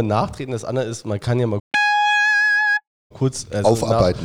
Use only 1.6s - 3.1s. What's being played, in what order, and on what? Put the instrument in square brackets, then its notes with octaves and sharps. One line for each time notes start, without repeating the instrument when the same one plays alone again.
[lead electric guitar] G#5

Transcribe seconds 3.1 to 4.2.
kurz also Aufarbeiten.